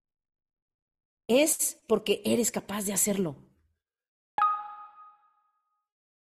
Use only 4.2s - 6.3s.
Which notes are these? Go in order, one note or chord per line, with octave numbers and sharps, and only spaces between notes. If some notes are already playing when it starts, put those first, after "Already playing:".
G#5 D#6